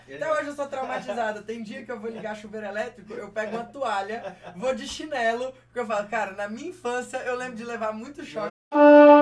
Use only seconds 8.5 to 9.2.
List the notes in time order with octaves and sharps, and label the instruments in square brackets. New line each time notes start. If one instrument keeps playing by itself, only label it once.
[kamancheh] D4